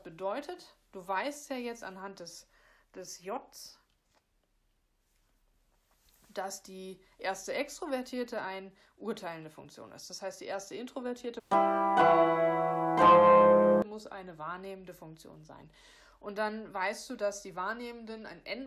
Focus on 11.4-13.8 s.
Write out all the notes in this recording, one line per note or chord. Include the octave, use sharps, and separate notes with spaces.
G3 E4
E3 E4 C#5 F#5
G#2 F3 C5 C6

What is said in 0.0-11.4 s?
bedeutet. Du weißt ja jetzt anhand des, des Js, dass die erste extrovertierte eine urteilende Funktion ist. Das heißt, die erste introvertierte